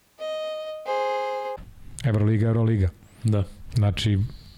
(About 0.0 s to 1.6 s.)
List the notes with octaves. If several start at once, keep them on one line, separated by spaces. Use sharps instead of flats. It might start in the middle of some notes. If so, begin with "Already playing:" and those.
D#5
G#4 C5